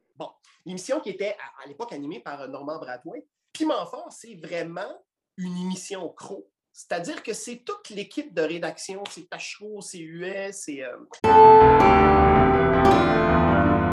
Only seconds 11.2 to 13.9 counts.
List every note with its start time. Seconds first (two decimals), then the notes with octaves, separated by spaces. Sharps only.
11.24 F2 A4
11.43 C3
11.61 F1
11.80 D2 G4
11.99 D3
12.17 E1
12.36 C3
12.54 E3
12.73 F2
12.85 G4
12.91 D3 F4
13.09 A3
13.29 E2
13.48 G2
13.66 D3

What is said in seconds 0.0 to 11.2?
Bon, l'émission qui était à, l'époque animée par Normand Bradway. Piment Fort, c'est vraiment une émission cro. C'est-à-dire que c'est toute l'équipe de rédaction, c'est Tachereau, c'est US, c'est.